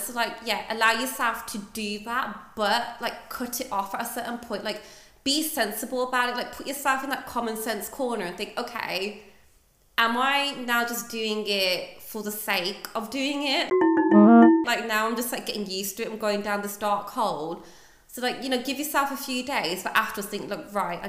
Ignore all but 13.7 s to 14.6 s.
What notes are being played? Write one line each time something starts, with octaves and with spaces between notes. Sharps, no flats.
F#4
E4
D#4
G#3 E4
A#3
E4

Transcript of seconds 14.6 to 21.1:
Like now I'm just like getting used to it. I'm going down this dark hole. So like, you know, give yourself a few days, but afterwards think, look, right, I